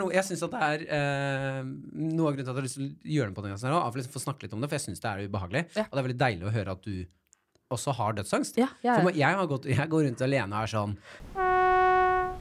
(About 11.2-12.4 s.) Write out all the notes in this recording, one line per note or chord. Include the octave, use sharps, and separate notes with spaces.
F#4